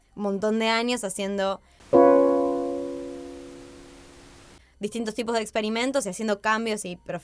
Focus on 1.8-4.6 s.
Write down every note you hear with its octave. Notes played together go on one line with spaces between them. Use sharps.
C#4 F4 B4 C#5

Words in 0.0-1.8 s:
un montón de años haciendo